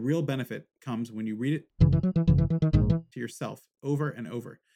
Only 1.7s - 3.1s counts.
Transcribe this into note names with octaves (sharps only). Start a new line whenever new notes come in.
G#1 F#2 C#3 E3
E3
F#3
E3
G#1 F#2 C#3 E3
E3
E3
D#3
A#1 G#2 D#3
E3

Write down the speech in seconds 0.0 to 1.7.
real benefit comes when you read it